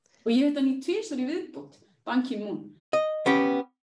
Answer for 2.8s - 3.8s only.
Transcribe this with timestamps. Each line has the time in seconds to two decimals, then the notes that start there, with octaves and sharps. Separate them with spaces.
2.93 D#5
3.26 B3 C#4 G4